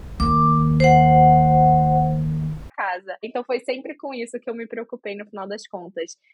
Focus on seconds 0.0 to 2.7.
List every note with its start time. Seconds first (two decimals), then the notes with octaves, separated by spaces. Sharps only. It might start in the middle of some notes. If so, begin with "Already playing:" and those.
0.20 D#2 D6
0.80 C5 F#5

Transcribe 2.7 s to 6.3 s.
casa. Então foi sempre com isso que eu me preocupei no final das contas.